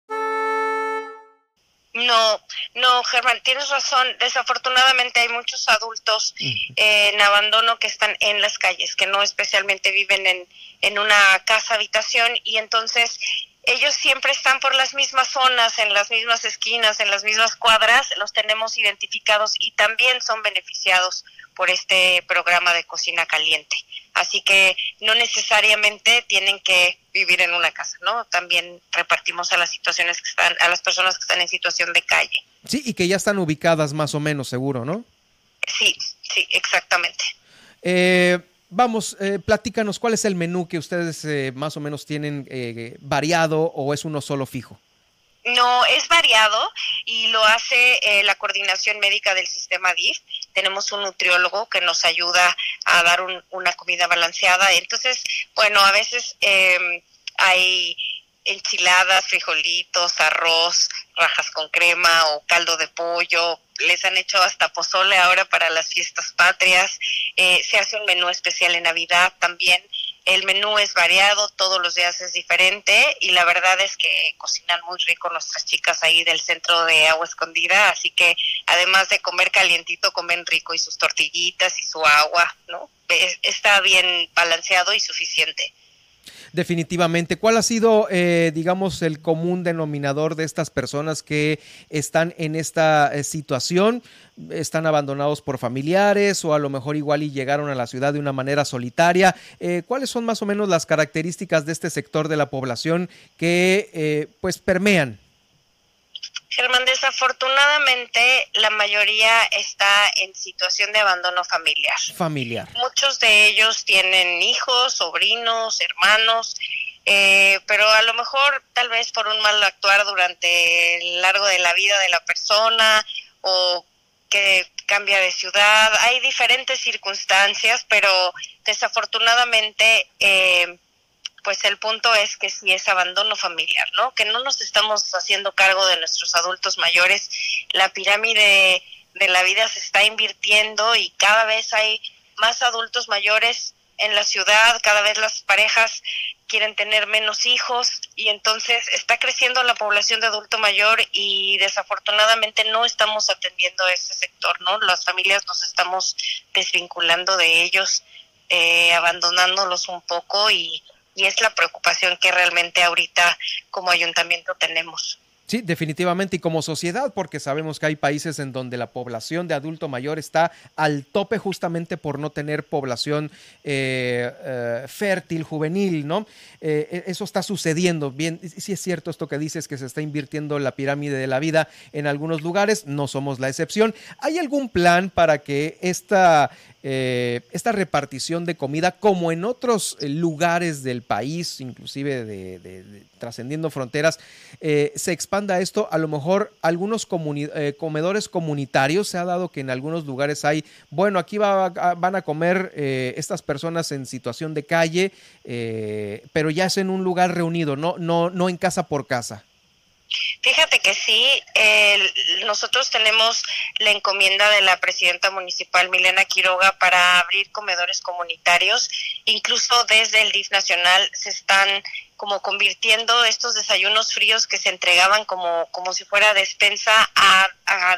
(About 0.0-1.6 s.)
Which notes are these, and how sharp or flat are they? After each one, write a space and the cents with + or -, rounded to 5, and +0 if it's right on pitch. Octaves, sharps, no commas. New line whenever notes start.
C#4 +0 A4 +0